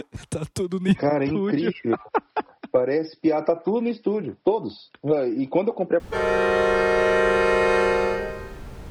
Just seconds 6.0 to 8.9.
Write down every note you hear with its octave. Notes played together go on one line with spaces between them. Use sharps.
G3 F#4 A4 A#4 C5 D#5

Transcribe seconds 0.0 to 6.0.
Tá tudo no Cara, é estúdio. incrível. Parece piada, tá tudo no estúdio, todos. E quando eu comprei